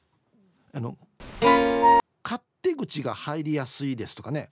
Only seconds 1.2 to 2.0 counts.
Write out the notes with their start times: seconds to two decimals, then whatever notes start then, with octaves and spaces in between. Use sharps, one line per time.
1.42 A#3 C#4 F4 B5
1.82 A#5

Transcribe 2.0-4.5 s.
勝手口が入りやすいですとかね。